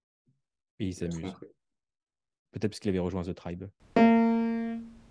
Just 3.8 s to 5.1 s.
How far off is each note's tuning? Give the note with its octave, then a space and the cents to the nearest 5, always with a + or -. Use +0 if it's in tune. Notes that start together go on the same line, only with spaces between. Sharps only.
A#3 -30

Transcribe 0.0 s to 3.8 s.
Et il s'amuse. Peut-être parce qu'il avait rejoint The Tribe.